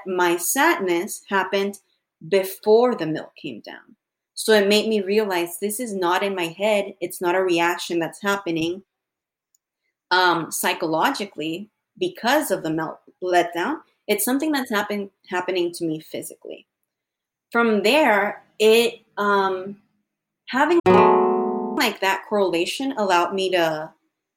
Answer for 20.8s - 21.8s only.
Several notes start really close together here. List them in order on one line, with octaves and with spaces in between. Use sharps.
F#3 B3 G#3 A3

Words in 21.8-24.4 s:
like that correlation allowed me to